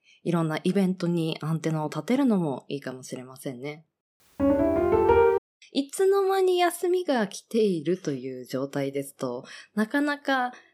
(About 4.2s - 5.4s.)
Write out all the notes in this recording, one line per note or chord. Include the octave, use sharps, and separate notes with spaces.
C#4
D4
E4 G4
F4
A4
A#4